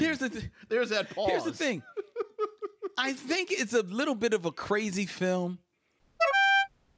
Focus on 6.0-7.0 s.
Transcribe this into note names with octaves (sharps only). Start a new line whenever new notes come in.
E5
C#5
G5